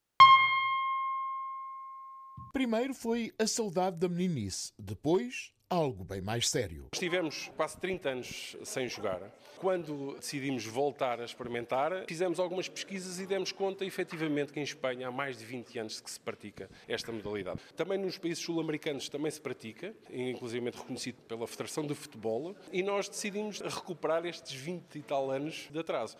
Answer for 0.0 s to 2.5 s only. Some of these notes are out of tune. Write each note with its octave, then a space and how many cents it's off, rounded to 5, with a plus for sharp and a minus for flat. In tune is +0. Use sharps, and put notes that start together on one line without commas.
C6 +35